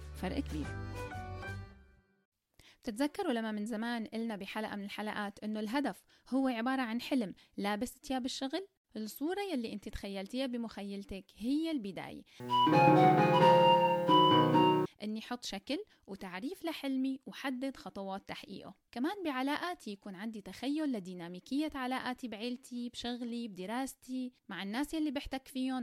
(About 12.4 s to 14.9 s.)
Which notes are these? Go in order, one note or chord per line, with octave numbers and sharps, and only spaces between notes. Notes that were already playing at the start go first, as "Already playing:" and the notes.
Already playing: B2
B5
D#3
C#3 F3 G#5
D#3 F#3
F#5
F3 G#3
F3 G#3 G#5
B5
F3 G#3 A#5
D#3 F#3 B5
B2 D#3
D#3 F#3 A#5